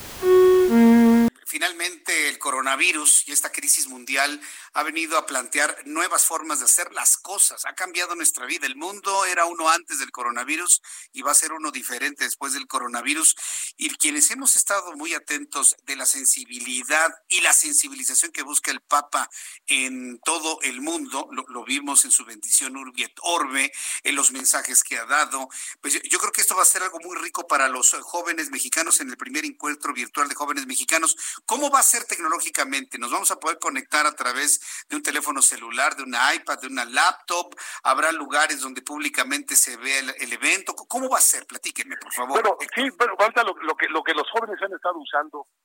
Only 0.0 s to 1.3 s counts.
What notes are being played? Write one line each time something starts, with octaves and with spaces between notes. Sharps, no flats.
F#4
A#3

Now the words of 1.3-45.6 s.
finalmente el coronavirus y esta crisis mundial ha venido a plantear nuevas formas de hacer las cosas, ha cambiado nuestra vida. El mundo era uno antes del coronavirus y va a ser uno diferente después del coronavirus. Y quienes hemos estado muy atentos de la sensibilidad y la sensibilización que busca el Papa en todo el mundo, lo, vimos en su bendición Urbi Orbe, en los mensajes que ha dado, pues yo creo que esto va a ser algo muy rico para los jóvenes mexicanos en el primer encuentro virtual de jóvenes mexicanos. ¿Cómo va a ser tecnológicamente? ¿Nos vamos a poder conectar a través de un teléfono celular, de una iPad, de una laptop? ¿Habrá lugares donde públicamente se ve el, evento? ¿Cómo va a ser? Platíquenme, por favor. Bueno, sí, pero falta lo, que, lo que los jóvenes han estado usando